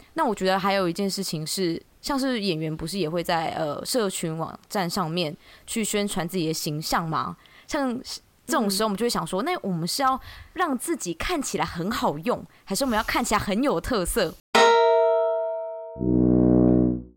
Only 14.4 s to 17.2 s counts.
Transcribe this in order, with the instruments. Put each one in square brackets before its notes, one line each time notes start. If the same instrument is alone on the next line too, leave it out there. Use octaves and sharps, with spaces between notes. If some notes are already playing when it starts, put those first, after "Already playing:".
[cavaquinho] A#4 E5
[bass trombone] B1